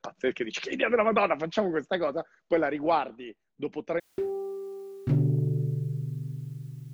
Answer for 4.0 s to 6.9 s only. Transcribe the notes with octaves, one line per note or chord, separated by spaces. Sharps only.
G4
B2 D3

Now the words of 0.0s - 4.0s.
pazzesca e dici che idea della Madonna, facciamo questa cosa, poi la riguardi dopo tre